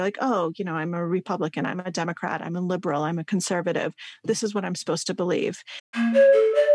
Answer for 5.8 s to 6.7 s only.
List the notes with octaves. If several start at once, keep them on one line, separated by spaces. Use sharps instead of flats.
A#3
C#5
A4
D5